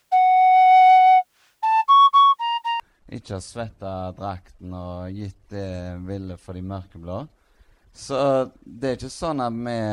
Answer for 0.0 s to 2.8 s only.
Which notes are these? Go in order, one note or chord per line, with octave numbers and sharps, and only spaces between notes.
F#5
A5
C#6
C#6
A#5
A#5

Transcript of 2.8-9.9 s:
ikke ha svetta drakten og gitt det ville for de mørkeblå. Så det er ikke sånn at vi